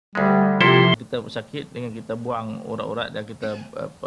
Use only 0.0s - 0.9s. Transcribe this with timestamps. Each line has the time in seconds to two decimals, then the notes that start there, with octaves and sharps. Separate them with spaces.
0.15 D2 G3 G#3
0.61 C3 F3 A#3 E4 A4 C6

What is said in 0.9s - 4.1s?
kita sakit dengan kita buang urat-urat dan kita uh,